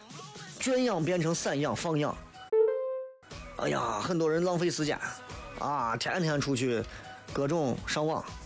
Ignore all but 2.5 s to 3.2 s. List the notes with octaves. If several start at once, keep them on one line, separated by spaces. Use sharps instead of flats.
A4
A#4
C5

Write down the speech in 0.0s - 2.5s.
圈养变成散养放养。